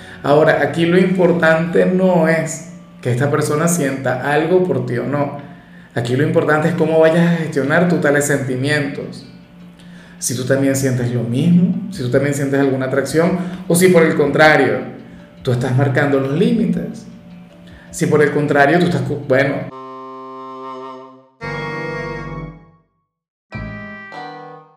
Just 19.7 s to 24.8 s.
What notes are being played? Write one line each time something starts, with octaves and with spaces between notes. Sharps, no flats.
C3
G1 E3 A#3 C#6
A1 A2 G#3 E4 G4 D7
D#3 G3 B3 D4